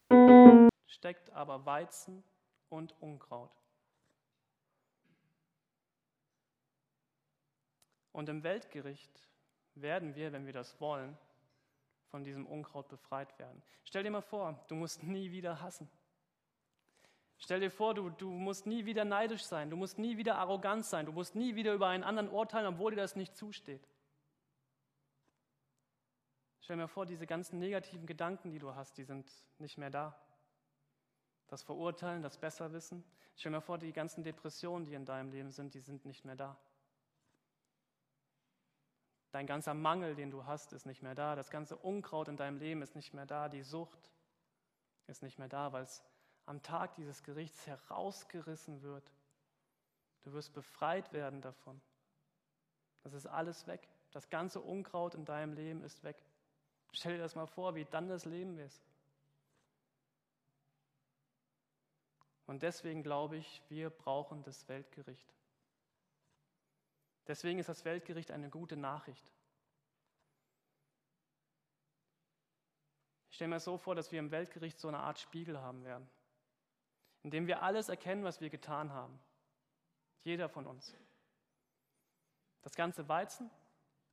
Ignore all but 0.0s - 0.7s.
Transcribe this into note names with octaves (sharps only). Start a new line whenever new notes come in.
B3
B3
A#3